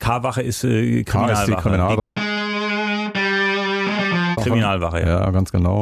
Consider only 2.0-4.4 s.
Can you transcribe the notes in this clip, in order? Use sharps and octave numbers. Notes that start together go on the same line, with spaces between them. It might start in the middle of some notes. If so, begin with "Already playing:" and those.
G#3
G3
G#3
G3
F3